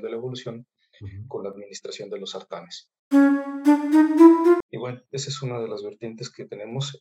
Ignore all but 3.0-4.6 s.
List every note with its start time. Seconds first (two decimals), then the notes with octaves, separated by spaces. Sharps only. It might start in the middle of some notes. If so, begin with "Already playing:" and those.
3.12 C#4
3.66 D4
3.93 D#4
4.18 E4
4.45 F4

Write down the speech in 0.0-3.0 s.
de la evolución con la administración de los sartanes.